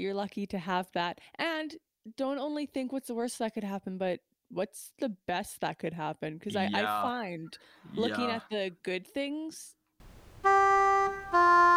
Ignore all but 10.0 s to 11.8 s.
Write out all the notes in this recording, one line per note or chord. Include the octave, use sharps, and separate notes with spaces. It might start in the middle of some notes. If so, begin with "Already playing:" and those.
G4
F4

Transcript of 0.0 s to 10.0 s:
you're lucky to have that. And don't only think what's the worst that could happen, but what's the best that could happen. Because I, I find looking Yeah. at the good things,